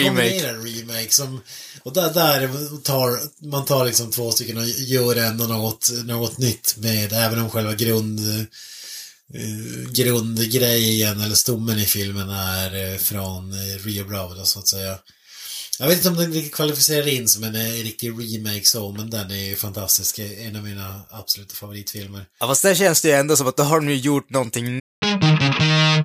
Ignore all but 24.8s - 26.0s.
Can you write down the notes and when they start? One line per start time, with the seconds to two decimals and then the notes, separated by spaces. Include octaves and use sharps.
25.03 G#3
25.22 D#3
25.40 C#3
25.60 D#3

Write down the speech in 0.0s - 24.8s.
kombinerad remake som, och där, där tar, man tar liksom två stycken och gör ändå något, något nytt med, även om själva grund, grundgrejen eller stommen i filmen är eh, från eh, Rio Bravo då, så att säga. Jag vet inte om den kvalificerar in som en eh, riktig remake så, men den är ju fantastisk. En av mina absoluta favoritfilmer. Ja, fast där känns det ju ändå som att då har de ju gjort någonting